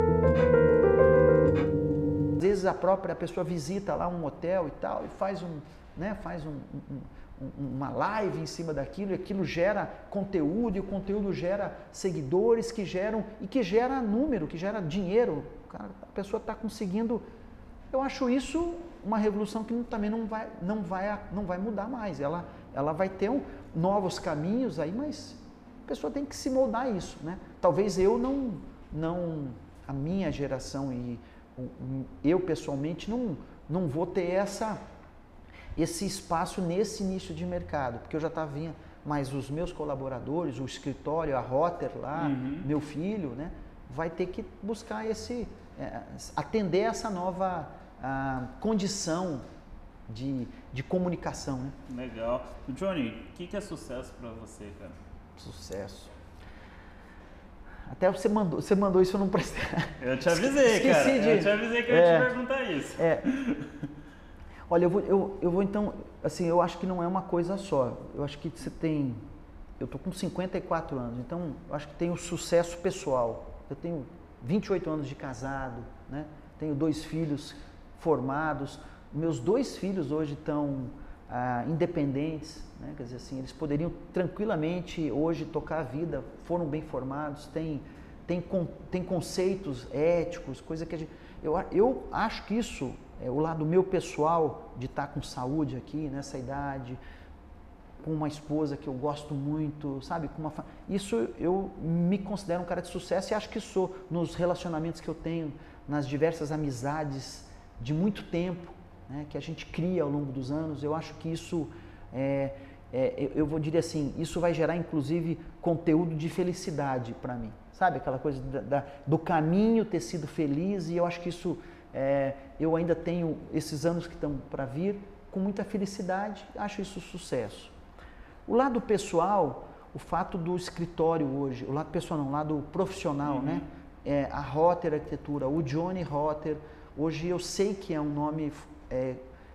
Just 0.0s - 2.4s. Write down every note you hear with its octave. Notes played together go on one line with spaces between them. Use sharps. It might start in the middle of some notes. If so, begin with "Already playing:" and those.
Already playing: E2 A4 A#4
E3
D#2 C5
D#2 B4
D#3 A#4
D#3 A4
D#3 G4
D#2 C5
D#3 B4
D#3 A#4
G2
G2
D3
D3
G2
D3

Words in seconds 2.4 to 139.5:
vezes a própria pessoa visita lá um hotel e tal e faz um, né? faz um, um uma live em cima daquilo, e aquilo gera conteúdo, e o conteúdo gera seguidores que geram e que gera número, que gera dinheiro. Cara, a pessoa está conseguindo. Eu acho isso uma revolução que também não vai, não vai, não vai mudar mais. Ela, ela vai ter um, novos caminhos aí, mas a pessoa tem que se moldar a isso. Né? Talvez eu não, não, a minha geração e eu pessoalmente não, não vou ter essa esse espaço nesse início de mercado, porque eu já estava vindo, mas os meus colaboradores, o escritório, a Rotter lá, uhum. meu filho, né, vai ter que buscar esse, é, atender essa nova a, condição de, de comunicação. Né? Legal. Johnny, o que, que é sucesso para você, cara? Sucesso. Até você mandou, você mandou isso, eu não prestei. Eu te avisei, Esqueci cara. De... Eu te avisei que eu ia te é. perguntar isso. É. Olha, eu vou, eu, eu vou então, assim, eu acho que não é uma coisa só. Eu acho que você tem, eu tô com 54 anos, então eu acho que tem o sucesso pessoal. Eu tenho 28 anos de casado, né? Tenho dois filhos formados. Meus dois filhos hoje estão ah, independentes, né? quer dizer assim, eles poderiam tranquilamente hoje tocar a vida, foram bem formados, têm, têm, têm conceitos éticos, coisa que a gente... Eu, eu acho que isso, é o lado meu pessoal de estar com saúde aqui, nessa idade, com uma esposa que eu gosto muito, sabe? Com uma Isso eu me considero um cara de sucesso e acho que sou nos relacionamentos que eu tenho, nas diversas amizades de muito tempo, né, que a gente cria ao longo dos anos. Eu acho que isso, é, é, eu vou dizer assim, isso vai gerar inclusive conteúdo de felicidade para mim. Sabe aquela coisa da, da, do caminho ter sido feliz e eu acho que isso, é, eu ainda tenho esses anos que estão para vir com muita felicidade, acho isso sucesso. O lado pessoal, o fato do escritório hoje, o lado pessoal não, o lado profissional, uhum. né? É, a Rotter Arquitetura, o Johnny Rotter, hoje eu sei que é um nome é,